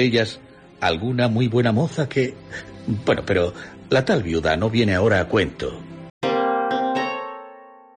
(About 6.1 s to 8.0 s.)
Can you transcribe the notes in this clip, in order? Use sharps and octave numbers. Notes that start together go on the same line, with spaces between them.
G3 A#3 C4
C4
A4 C#5 A#5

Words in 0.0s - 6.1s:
ellas alguna muy buena moza que... Bueno, pero la tal viuda no viene ahora a cuento,